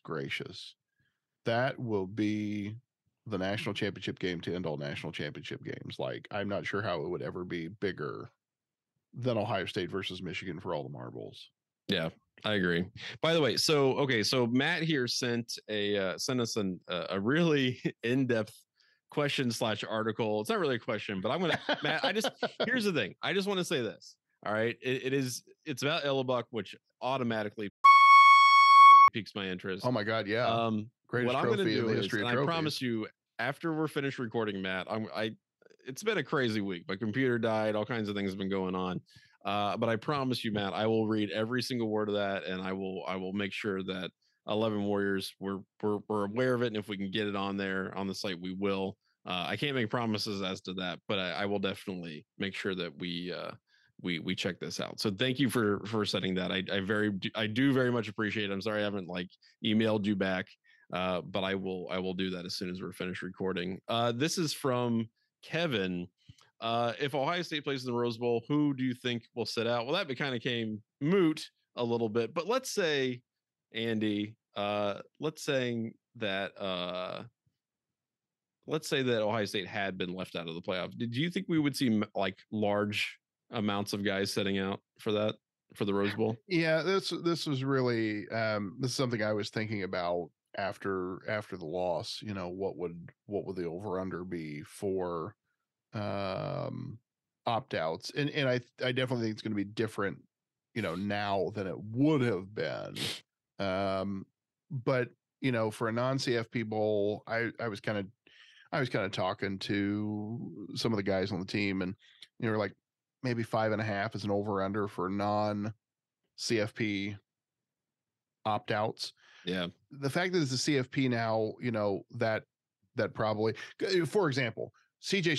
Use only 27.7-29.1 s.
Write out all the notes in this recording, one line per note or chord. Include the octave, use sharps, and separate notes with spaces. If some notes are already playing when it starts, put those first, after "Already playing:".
C#6